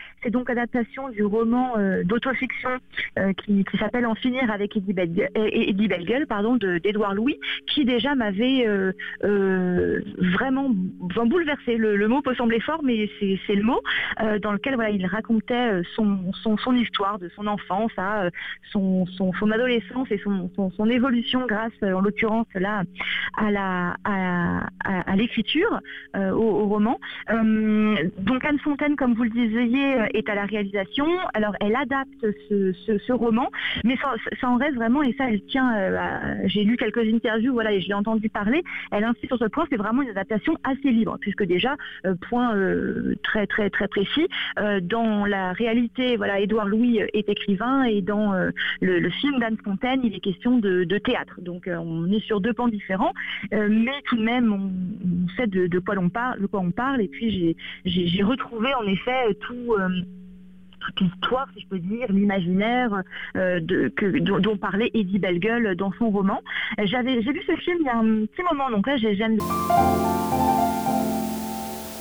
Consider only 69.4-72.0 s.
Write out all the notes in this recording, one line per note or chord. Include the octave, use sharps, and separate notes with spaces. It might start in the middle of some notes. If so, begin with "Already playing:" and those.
Already playing: F2 D3 F3 A3 C4 C6
D6
F5
F2 D3 F3 A3 C4 G5
A5
F2 D3 F3 A3 C4 G5
A5
G5
F5
D3 F3 A3 C4 G5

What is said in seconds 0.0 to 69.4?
C'est donc adaptation du roman d'autofiction qui, qui s'appelle En finir avec Eddie Bellegueule, euh, Eddie Bellegueule, pardon, de d'Édouard Louis, qui déjà m'avait vraiment bouleversé. Le, le mot peut sembler fort, mais c'est c'est le mot euh, dans lequel voilà, il racontait euh, son, son, histoire de son enfance euh, son, son, son adolescence et son, son, évolution grâce, en l'occurrence là, à la à, l'écriture, au, roman. Donc Anne Fontaine, comme vous le disiez, est à la réalisation. Alors elle adapte ce, ce, roman, mais ça, en reste vraiment, et ça elle tient, j'ai lu quelques interviews, voilà, et je l'ai entendu parler, elle insiste sur ce point, c'est vraiment une adaptation assez libre, puisque déjà, point très très très précis, euh, dans la réalité, voilà, Édouard Louis est écrivain et dans euh, le, film d'Anne Fontaine, il est question de, théâtre. Donc euh, on est sur deux pans différents, mais tout de même on, sait de, quoi l'on parle, de quoi on parle. Et puis j'ai retrouvé en effet tout. Toute l'histoire, si je peux dire, l'imaginaire euh, dont, dont parlait Eddie Bellegueule dans son roman. J'avais, j'ai vu ce film il y a un petit moment, donc là j'ai- j'aime,